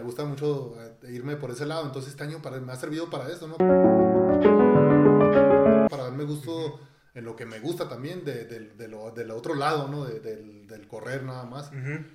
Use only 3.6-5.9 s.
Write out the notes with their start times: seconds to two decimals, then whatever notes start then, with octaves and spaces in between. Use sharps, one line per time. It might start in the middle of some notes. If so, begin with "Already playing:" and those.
Already playing: F#3 F#4
3.69 C#4
3.84 A2
3.99 F#4
4.15 F#3
4.29 D4
4.45 G#3
4.59 B3
4.75 D3
4.90 D4
5.05 G#3
5.21 D5
5.35 C#4
5.50 G#4
5.66 A3